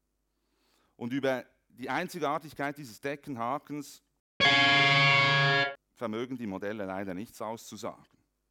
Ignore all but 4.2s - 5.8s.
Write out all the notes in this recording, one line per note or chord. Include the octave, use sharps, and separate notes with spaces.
C#5 F5